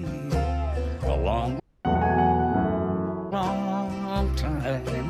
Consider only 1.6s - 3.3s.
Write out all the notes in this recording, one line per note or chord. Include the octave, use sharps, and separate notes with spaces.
E2 B2 F#3 A3 F#5
F#5
G#5
F#5
F#2 E3 A3